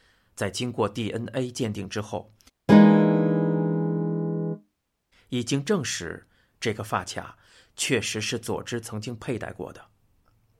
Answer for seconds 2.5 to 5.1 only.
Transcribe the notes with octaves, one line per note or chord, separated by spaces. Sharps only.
E3 G#3 A#3 D4 D#4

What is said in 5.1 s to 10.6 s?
已经证实这个发卡确实是佐之曾经佩戴过的。”